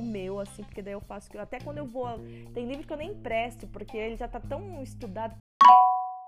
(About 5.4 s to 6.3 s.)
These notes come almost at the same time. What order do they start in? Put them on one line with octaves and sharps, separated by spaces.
C#6 B5 F#5